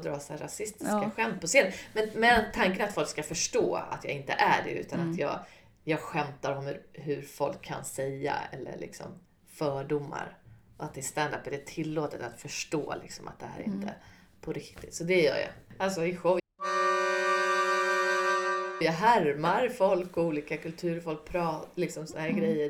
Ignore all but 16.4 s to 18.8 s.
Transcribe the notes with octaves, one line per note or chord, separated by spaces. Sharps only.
F#3 G3 D6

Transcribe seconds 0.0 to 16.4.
dra så här rasistiska Ja. skämt på scen. Men, men tanken att folk ska förstå att jag inte är det, utan att jag, jag skämtar om hur, hur folk kan säga, eller liksom fördomar. Och att i stand-up är det tillåtet att förstå liksom, att det här inte är på riktigt. Så det gör jag. Alltså i show,